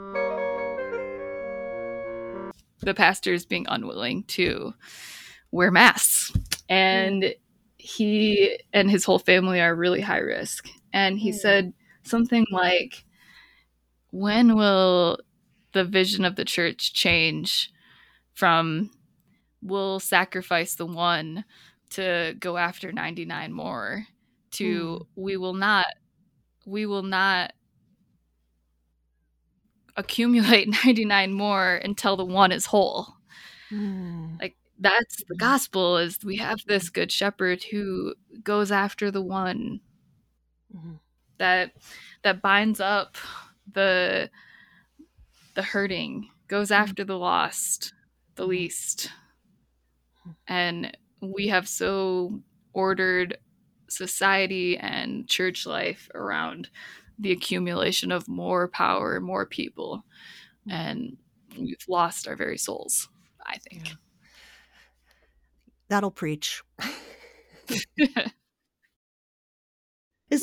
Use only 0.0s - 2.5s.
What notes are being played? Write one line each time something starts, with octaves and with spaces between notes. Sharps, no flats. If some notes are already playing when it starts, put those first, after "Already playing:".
Already playing: G3
A#3 C#5
D#5
C#5
G2
C#5
G2 C5
A#4
C5
G3
C#5
A#3
A#2
A#2
G3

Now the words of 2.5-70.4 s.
the pastors being unwilling to wear masks. Mm. And he and his whole family are really high risk. And he said something like, When will the vision of the church change from we'll sacrifice the one to go after 99 more to mm. we will not we will not accumulate 99 more until the one is whole mm. like that's the gospel is we have this good shepherd who goes after the one mm-hmm. that that binds up the the hurting goes mm-hmm. after the lost the mm-hmm. least and we have so ordered society and church life around the accumulation of more power more people mm-hmm. and we've lost our very souls i think yeah that'll preach. Is